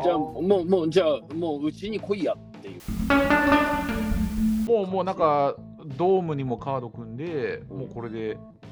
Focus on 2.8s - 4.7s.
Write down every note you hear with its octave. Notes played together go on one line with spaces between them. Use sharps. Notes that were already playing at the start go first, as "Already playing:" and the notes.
C4
C4
C#4
C#4
D4
C#4
D4
C#4
A#3
A3
A3
G#3
A3